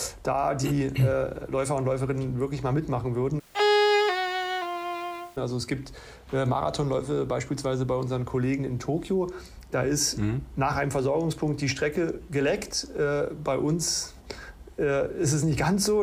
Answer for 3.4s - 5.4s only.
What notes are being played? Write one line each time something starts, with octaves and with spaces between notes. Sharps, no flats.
G#4
F#4
F4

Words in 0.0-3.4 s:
da die äh, Läufer und Läuferinnen wirklich mal mitmachen würden.